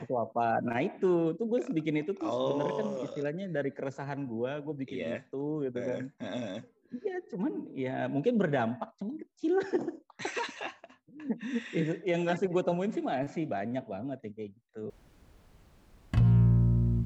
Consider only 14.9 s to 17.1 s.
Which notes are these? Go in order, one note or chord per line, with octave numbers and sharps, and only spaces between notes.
A#1 A#2